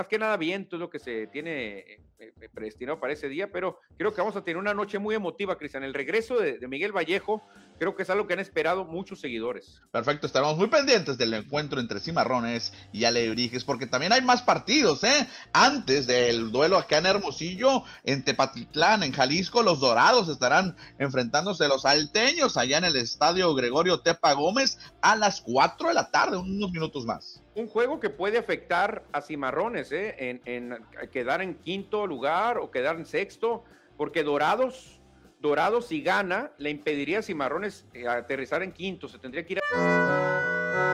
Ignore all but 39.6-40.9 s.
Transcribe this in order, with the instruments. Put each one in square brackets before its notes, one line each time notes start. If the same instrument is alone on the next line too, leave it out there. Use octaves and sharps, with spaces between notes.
[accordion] D5
F2 B4
D3 F#3
F2
D3 F#3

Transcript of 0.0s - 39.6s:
Más que nada viento es lo que se tiene eh, eh, predestinado para ese día, pero creo que vamos a tener una noche muy emotiva, Cristian. El regreso de, Miguel Vallejo creo que es algo que han esperado muchos seguidores. Perfecto, estaremos muy pendientes del encuentro entre Cimarrones y Alebrijes, porque también hay más partidos, ¿eh? Antes del duelo acá en Hermosillo, en Tepatitlán, en Jalisco, los Dorados estarán enfrentándose a los alteños allá en el estadio Gregorio Tepa Gómez a las 4 de la tarde, unos minutos más un juego que puede afectar a Cimarrones, ¿eh? en, quedar en quinto lugar o quedar en sexto, porque Dorados, Dorados si gana, le impediría a Cimarrones eh, aterrizar en quinto, se tendría que ir